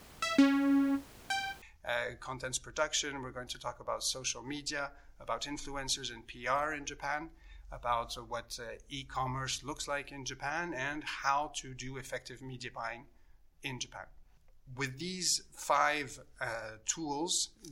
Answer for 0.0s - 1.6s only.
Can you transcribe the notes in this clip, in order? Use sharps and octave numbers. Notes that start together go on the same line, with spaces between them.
E5
C#4
G5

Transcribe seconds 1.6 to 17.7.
uh, contents production, we're going to talk about social media, about influencers and PR in Japan, about uh, what uh, e commerce looks like in Japan, and how to do effective media buying in Japan. With these five uh, tools,